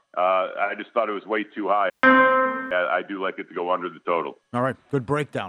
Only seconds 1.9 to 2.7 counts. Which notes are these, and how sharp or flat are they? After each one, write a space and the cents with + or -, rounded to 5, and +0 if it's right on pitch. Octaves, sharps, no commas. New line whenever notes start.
C4 -10